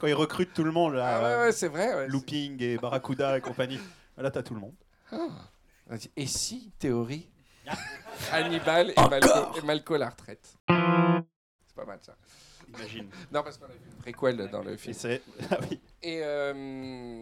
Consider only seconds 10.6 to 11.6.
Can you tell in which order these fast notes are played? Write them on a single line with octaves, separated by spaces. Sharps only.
F3 F4 E4 E3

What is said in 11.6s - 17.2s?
C'est pas mal ça. Imagine. Non, parce qu'on a vu une préquel dans le Et film. c'est. Ah oui. Et euh,